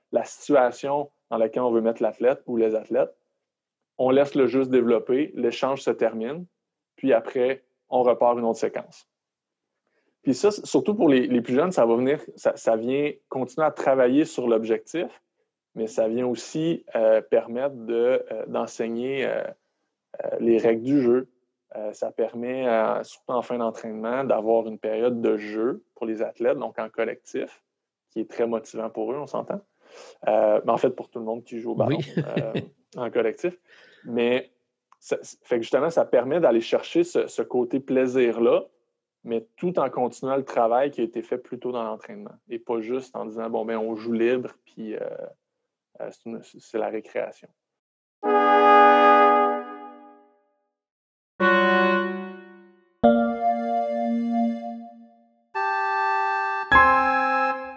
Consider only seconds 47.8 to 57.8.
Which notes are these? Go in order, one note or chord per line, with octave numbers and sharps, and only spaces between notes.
B3 D4 G#4
F#3 G3 F4 F#4
A#3 D5 F5
G4 A5
C4 G#5 C6 E6 G#6